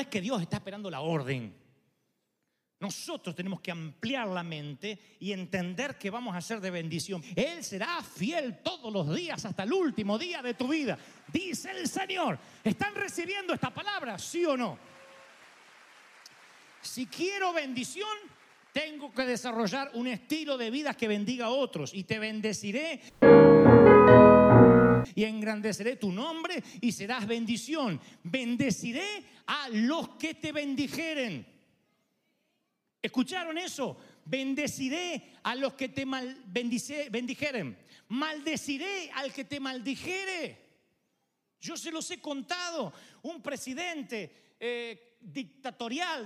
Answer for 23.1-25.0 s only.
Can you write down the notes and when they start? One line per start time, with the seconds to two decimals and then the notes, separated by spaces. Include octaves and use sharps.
23.22 E1 D#2 D#3 A#3 C#4
23.65 E2 B2 G#3 A#3 C#4
23.86 G#4 B4
24.07 E2 B2 G#3 B4 D#5
24.50 B1 B2 A#3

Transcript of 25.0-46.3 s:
y engrandeceré tu nombre y serás bendición. Bendeciré a los que te bendijeren. ¿Escucharon eso? Bendeciré a los que te mal, bendice, bendijeren. Maldeciré al que te maldijere. Yo se los he contado. Un presidente eh, dictatorial